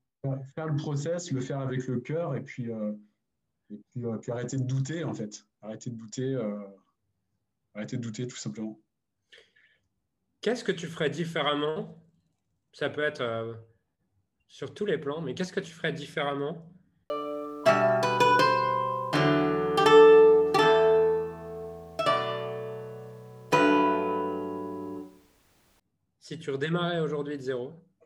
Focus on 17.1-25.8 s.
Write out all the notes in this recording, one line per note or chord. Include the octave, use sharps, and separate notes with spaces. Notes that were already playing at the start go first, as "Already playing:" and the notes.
Already playing: D3 D5
B2 G3 E5
B4
B4
C5
E2 D3 F#3
G4
A4
G4
E2 B2 A3 A4
E5
B2 F#3 A3 D5
G2 F#3 A3 B4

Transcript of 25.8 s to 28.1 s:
si tu redémarrais aujourd'hui de zéro